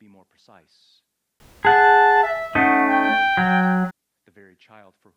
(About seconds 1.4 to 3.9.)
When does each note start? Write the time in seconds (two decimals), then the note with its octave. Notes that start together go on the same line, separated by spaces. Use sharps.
1.65 G#4 F#5 A5
2.23 E5
2.55 A3 C#4 D#4 F#5
2.87 G5
3.37 F#3